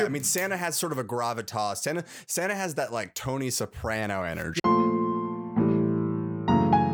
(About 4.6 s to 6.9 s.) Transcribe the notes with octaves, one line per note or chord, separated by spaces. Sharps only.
A#2 F3 A3 C6
A2 E3 G3
F#2 C#3 E3 A3 A#5
G#5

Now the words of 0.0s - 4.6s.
I mean, Santa has sort of a gravitas. Santa Santa has that like Tony Soprano energy.